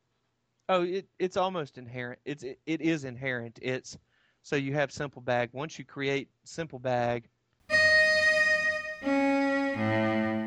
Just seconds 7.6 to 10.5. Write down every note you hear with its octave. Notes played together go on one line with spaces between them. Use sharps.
D#5
C#4
A2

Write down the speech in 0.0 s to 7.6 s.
Oh, it it's almost inherent. It's it, it is inherent. It's so you have simple bag. Once you create simple bag,